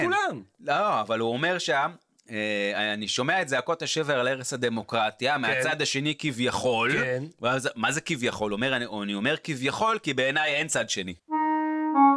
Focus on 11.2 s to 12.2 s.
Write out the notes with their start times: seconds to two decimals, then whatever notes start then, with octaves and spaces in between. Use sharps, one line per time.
11.31 D#4
11.94 C#4